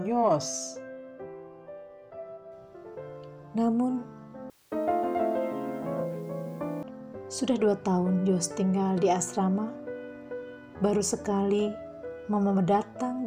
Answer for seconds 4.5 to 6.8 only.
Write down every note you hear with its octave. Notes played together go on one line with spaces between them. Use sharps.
A3 D#4 D#5
A3 F4 F5
C4 F4 F5
F5
A3 E4 E5
A3 C5
C#3
C4
E3 C#5
E3 C5
G#3
E3 C#5
B3
E3 D4 D5